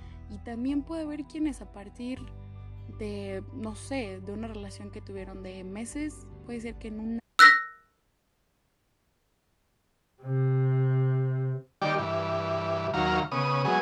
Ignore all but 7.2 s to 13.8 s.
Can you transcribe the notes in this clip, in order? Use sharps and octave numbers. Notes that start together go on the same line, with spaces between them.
E6 F#6 A#6 B6
C3
D#3 G3 G4 D5
G2 E3
D#2 F#3 F5 A#5
C#3 B3 D#6
F#3 G#3 B3 G#4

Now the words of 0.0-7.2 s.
Y también puede haber quienes a partir de, no sé, de una relación que tuvieron de meses, puede ser que en un